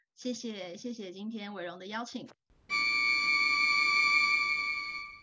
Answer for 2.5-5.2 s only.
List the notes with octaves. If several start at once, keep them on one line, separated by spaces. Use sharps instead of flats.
D6 C#7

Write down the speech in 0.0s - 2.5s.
谢谢谢谢今天伟荣的邀请。